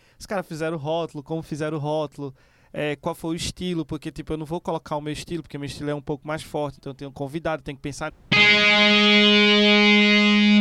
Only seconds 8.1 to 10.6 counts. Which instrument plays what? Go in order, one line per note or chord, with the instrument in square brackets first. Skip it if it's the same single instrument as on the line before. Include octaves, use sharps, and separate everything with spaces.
[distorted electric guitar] G#3 G#4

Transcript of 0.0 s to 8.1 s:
os caras fizeram o rótulo, como fizeram o rótulo, é, qual foi o estilo, porque, tipo, eu não vou colocar o meu estilo, porque meu estilo é um pouco mais forte, então eu tenho um convidado, tenho que pensar